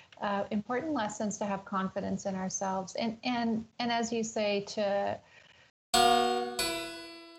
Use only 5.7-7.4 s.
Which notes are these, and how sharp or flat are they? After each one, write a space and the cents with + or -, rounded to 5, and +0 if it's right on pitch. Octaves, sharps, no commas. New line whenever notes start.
B3 -45 F#4 +0 F5 +15
E4 +25 B4 +0